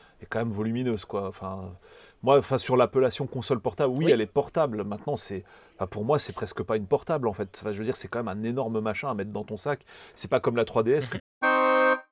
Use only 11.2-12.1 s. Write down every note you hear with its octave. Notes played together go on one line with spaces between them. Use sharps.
C4 D#4 C5 G5 C#6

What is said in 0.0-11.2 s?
est quand même volumineuse, quoi. Enfin, moi, enfin, sur l'appellation console portable, oui, elle est portable. Maintenant, c'est, pour moi, c'est presque pas une portable en fait. Enfin, je veux dire, c'est quand même un énorme machin à mettre dans ton sac. C'est pas comme la 3DS que mhm.